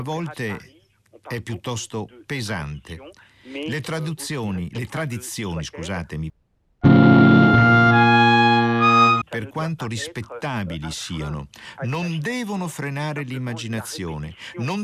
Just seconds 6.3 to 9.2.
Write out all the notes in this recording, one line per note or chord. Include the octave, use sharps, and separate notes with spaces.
A2 C#3 F3 F5
A#2
G#5
D#6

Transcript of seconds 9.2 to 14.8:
per quanto rispettabili siano, non devono frenare l'immaginazione, non